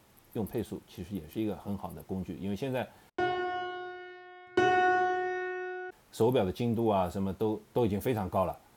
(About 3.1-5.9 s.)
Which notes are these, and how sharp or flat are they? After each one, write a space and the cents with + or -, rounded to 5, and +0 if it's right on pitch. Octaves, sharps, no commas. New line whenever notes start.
F#4 -40
F#4 -20